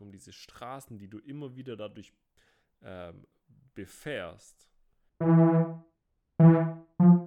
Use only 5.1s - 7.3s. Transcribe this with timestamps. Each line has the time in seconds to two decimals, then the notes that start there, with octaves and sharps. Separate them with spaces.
5.20 E3
6.40 E3
7.00 F3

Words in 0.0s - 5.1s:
um diese Straßen, die du immer wieder dadurch ähm, befährst,